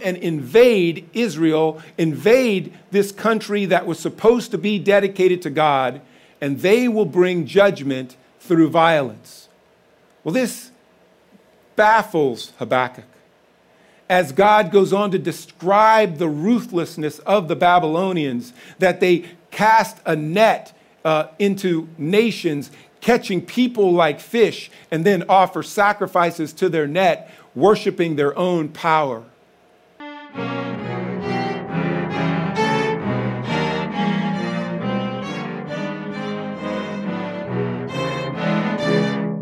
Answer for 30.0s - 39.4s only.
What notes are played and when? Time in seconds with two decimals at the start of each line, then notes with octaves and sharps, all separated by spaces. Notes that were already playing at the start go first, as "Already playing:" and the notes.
Already playing: D4
30.33 B2 F#3 A#3 C#4
30.78 C#2 B2 F#3 G#4
31.22 E2 B2 F#3 G4
31.66 F2 C#3 E3 G3
32.11 F#2 C#3 E3 G3 G#4
32.56 D2 C#3 E3 A4
33.00 C2 B2 G#3
33.44 D#2 D#3 F#3 A#3 D4 A#4
33.90 G#2 E3 G3 A#3 C#4
34.33 A#2 F3 A#3 D5
34.78 C#2 B2 G3 C4
35.23 G2 D3 F3 A#3 C#5
35.67 G#2 D#3 G3 B3 D4 D5
36.11 G#2 D#3 G#3 C4 D5
36.56 F#2 D#3 G#3 B3 C5
37.01 A2 F#3 B3 D4
37.45 E2 B2 F#3
37.89 D#2 C#3 E3 C5
38.34 A2 E3 G#3 B3 D4
38.79 C#2 C#3 E3 G#3 D5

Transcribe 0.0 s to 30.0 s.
and invade Israel, invade this country that was supposed to be dedicated to God, and they will bring judgment through violence. Well, this baffles Habakkuk as God goes on to describe the ruthlessness of the Babylonians, that they cast a net uh, into nations, catching people like fish, and then offer sacrifices to their net, worshiping their own power.